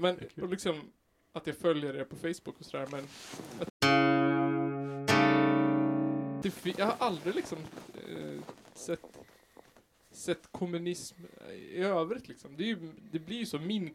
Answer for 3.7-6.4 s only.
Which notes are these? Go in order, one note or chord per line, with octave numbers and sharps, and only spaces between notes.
C#3 E4
C#3 G3 A3 D#4